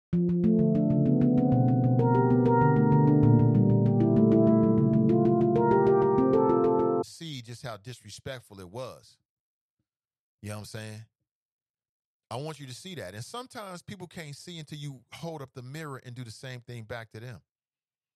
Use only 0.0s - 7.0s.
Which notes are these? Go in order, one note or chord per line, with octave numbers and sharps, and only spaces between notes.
F3
F3
A3
D3
D4
C#3
B3
B3
C4
B2
C4
B2
A#4
G4
B3
A#4
D3
A3
D3
D4
A#2
A#2
G3
A#2
G4
E4
A3
E4
A3
F#3
C#3
A3
F4
F4
F4
A#4
G4
G4
G4
C4
A4
F4
A4
F4